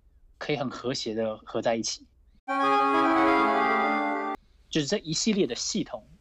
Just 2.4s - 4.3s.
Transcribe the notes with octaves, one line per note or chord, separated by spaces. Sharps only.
C#4 G5
G#5
G#4
G#5
C#4
E4 G#5
G5
C#4
F#5
G#4 F5
A3
G4
A3
D4
A3
G4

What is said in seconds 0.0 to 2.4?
可以很和谐的合在一起，